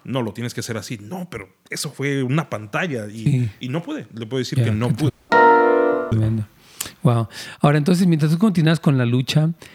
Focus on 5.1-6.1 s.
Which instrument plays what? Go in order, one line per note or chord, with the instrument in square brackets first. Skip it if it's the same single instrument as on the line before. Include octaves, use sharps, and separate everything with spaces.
[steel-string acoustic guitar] B3 [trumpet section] D4 F4 [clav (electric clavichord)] A#4 [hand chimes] E5